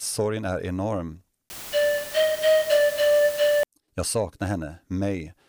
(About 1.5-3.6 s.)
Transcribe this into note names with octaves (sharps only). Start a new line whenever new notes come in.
D5
D#5
D#5
D5
D5
D5